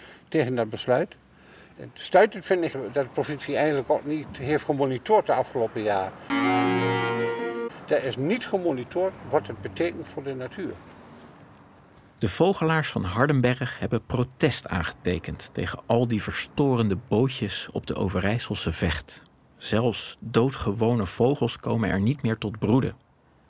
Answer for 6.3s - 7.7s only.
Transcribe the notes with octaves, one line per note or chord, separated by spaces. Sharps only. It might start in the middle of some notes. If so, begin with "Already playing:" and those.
Already playing: A#2 C#4
F#4
F#3
A#4
F4
A#4
A#3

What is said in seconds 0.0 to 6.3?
tegen dat besluit. Het Stuitend vind ik dat de provincie eigenlijk ook niet heeft gemonitord de afgelopen jaar.